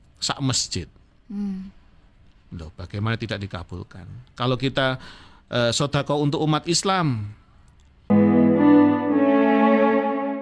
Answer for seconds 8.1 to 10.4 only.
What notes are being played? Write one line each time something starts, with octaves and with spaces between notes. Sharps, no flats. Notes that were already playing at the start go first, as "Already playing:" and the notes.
Already playing: G#2 E3 G#3 B3
B3 D4
A3 C#4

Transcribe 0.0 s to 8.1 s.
sak masjid. Hmm. Loh, bagaimana tidak dikabulkan? Kalau kita uh, sodako untuk umat Islam,